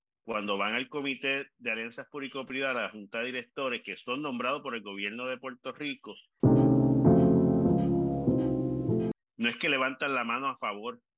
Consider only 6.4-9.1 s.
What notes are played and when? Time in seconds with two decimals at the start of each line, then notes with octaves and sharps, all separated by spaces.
6.43 C2 C3 D#3 A3 C#4
7.05 F2 C#3 F#3 A3 C4
7.65 C#2 C#3 F3
8.27 C2 C3 F#3 C4 D#4
8.88 C3 F3 A3